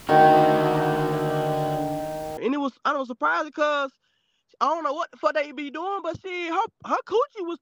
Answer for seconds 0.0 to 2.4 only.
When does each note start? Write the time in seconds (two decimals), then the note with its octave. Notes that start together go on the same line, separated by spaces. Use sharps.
0.09 D3 D#3 F#4